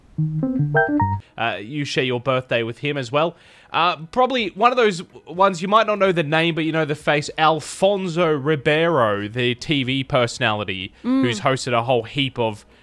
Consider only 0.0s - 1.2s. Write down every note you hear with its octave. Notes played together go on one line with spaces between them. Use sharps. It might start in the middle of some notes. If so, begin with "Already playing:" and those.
D#3
B3 C4
D3
A#4 E5 G5 G6
D4
G2 A#5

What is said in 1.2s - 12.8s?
Uh, you share your birthday with him as well. Uh, probably one of those ones you might not know the name, but you know the face. Alfonso Ribeiro, the TV personality Mm. who's hosted a whole heap of